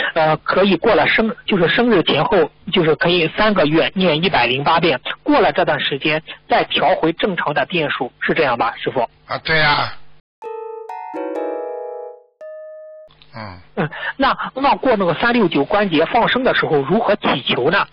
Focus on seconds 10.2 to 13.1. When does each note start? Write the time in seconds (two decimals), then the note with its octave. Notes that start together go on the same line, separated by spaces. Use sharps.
10.42 A4 A#4 A5
10.89 F#5 A5 A#5
11.14 D#4 E4 F#4 B4 C#5
11.35 G#4 A#4 B4 D#5 E5 G#5
12.41 D#5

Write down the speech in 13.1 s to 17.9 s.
嗯，嗯，那那过那个三六九关节放生的时候如何祈求呢？